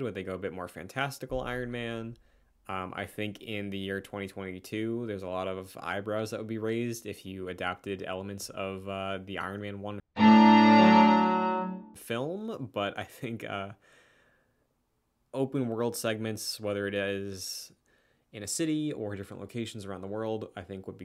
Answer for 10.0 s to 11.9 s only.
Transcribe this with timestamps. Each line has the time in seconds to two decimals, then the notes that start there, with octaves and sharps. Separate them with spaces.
10.18 A2 D4 A#5
10.78 F#3